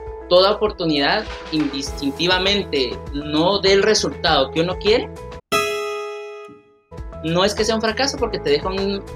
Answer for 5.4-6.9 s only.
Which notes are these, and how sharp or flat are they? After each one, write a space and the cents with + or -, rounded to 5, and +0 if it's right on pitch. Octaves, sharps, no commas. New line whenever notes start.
G#4 +0 E5 +0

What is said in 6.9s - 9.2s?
no es que sea un fracaso porque te deja un...